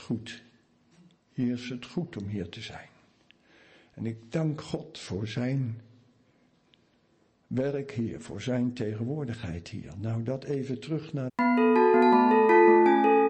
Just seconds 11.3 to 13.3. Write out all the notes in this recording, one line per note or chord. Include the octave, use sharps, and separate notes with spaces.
B3 B5
A4
F#4 A5
B3
A5
A3 B5
A4
F4 A5
A3
C#4 G#5
A4